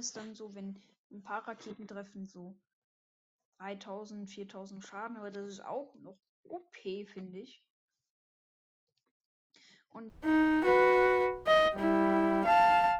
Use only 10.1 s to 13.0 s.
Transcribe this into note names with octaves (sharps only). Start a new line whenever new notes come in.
D#4
F#4 B4
D#5
G3 E4
F5 A5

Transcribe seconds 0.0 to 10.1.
es dann so, wenn ein paar Raketen treffen, so 3000, 4000 Schaden, aber das ist auch noch OP, finde ich. Und